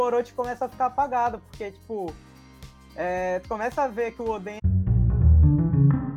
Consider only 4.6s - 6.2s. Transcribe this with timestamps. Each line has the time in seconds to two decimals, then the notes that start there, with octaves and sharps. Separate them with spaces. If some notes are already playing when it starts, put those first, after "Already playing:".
4.64 F#2
4.87 A#1
5.10 A#1
5.21 D#2
5.43 D3
5.58 E3
5.73 C#3
5.94 C4